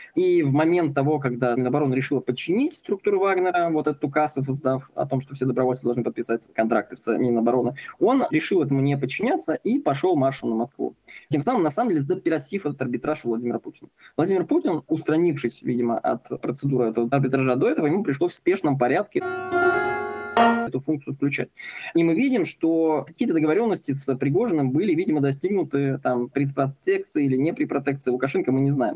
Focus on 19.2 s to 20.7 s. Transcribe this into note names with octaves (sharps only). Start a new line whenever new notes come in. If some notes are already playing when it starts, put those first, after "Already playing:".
Already playing: F4 F#4
F4
F#4
G#4
G#4
A#3 A#4